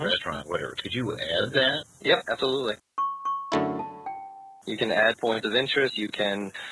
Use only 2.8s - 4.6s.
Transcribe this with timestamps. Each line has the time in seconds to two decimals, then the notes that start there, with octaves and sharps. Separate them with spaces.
2.98 C#6
3.25 C#6
3.52 F#2 D3 A3 E4 B5
3.79 A5
4.06 G5